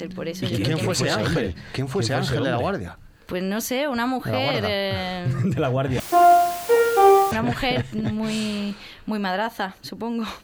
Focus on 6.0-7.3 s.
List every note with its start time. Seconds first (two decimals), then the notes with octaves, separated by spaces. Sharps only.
6.12 F4
6.69 A#4
6.96 G4